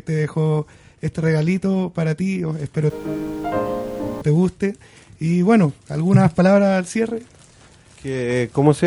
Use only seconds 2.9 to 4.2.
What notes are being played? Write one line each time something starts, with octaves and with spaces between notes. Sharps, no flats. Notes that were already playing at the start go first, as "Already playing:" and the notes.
Already playing: D#3 G#3 D#4 A#4
D#3 G#3 D#4
F5
A#2 G#3 D4 C5 D#5
A#2 G#3 D4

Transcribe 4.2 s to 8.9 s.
te guste. Y bueno, algunas palabras al cierre. ¿Qué- ¿Cómo se